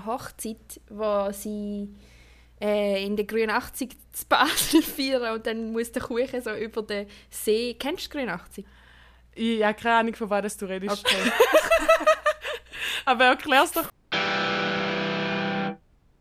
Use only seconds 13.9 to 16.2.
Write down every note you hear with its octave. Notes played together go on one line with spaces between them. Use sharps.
E3 G3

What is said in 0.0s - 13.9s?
Hochzeit, wo sie äh, in der 83 zu Basel feiern und dann muss der Kuchen so über den See. Kennst du 83? Ich habe keine Ahnung, von was du redest. Okay. Aber erklär's doch